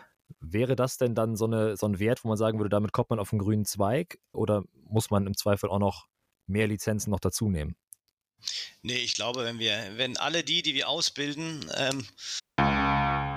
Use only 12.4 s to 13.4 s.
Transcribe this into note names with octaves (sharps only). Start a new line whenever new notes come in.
C#2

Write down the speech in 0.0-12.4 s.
Wäre das denn dann so, eine, so ein Wert, wo man sagen würde, damit kommt man auf einen grünen Zweig oder muss man im Zweifel auch noch mehr Lizenzen noch dazu nehmen? Nee, ich glaube, wenn wir, wenn alle die, die wir ausbilden, ähm,